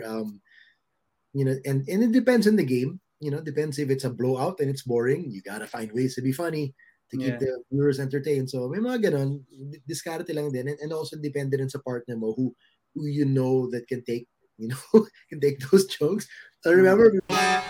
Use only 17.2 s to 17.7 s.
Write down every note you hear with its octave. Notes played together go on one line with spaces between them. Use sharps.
F#3 G3 G#4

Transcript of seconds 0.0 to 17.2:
Um, you know, and and it depends on the game. You know, depends if it's a blowout and it's boring. You gotta find ways to be funny to keep yeah. the viewers entertained. So may mga ganon, discarte lang din. And, and also depende rin sa partner mo who, who you know that can take, you know, can take those jokes. I remember mm-hmm.